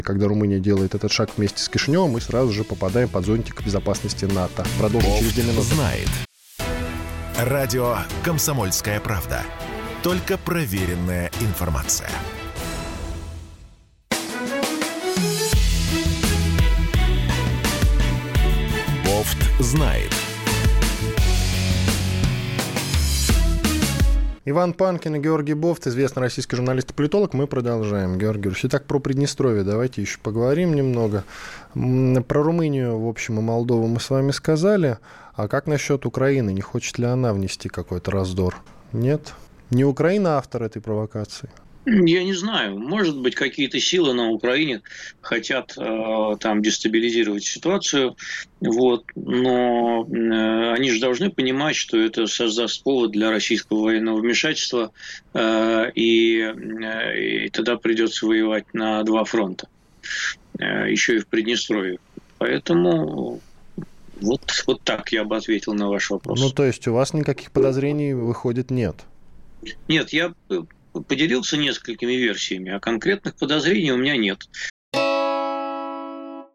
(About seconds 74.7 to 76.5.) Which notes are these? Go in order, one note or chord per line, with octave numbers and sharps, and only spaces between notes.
C#4 E4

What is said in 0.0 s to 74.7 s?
Когда Румыния делает этот шаг вместе с Кишиневым, мы сразу же попадаем под зонтик безопасности НАТО. Продолжим через 2 минуты. знает. Радио «Комсомольская правда». Только проверенная информация. Знает. Иван Панкин и Георгий Бофт, известный российский журналист и политолог. Мы продолжаем. Георгий Георгиевич, итак, про Приднестровье давайте еще поговорим немного. Про Румынию, в общем, и Молдову мы с вами сказали. А как насчет Украины? Не хочет ли она внести какой-то раздор? Нет? Не Украина автор этой провокации? Я не знаю. Может быть, какие-то силы на Украине хотят э, там дестабилизировать ситуацию, вот, но э, они же должны понимать, что это создаст повод для российского военного вмешательства, э, и, э, и тогда придется воевать на два фронта, э, еще и в Приднестровье. Поэтому вот, вот так я бы ответил на ваш вопрос. Ну, то есть у вас никаких подозрений, выходит, нет? Нет, я поделился несколькими версиями, а конкретных подозрений у меня нет.